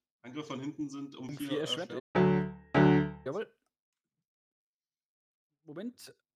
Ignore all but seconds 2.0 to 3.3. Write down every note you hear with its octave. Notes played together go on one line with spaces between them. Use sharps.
D2 D3 F#3
D2 D3 F#3